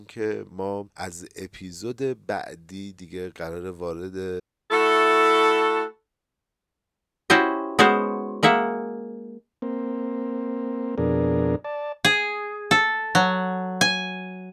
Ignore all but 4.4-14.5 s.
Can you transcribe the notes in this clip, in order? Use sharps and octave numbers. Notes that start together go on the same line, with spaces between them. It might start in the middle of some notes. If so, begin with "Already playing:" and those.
A3 E4 F#4 A4
C#4 E4 F#4 G4 C5 D#5
G#3 B3 C#4 F#4 C5
G#3 A#3 E5 F#5
A#3 C4
F2 B2 D4 G#4 A#4
D5 A5
G#4
A4
F#3
G#5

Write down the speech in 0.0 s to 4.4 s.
که ما از اپیزود بعدی دیگه قرار وارد